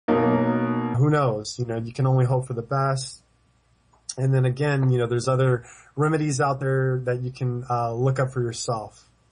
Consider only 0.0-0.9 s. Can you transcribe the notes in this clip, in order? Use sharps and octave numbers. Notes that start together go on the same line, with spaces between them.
B2 F#3 A#3 D#4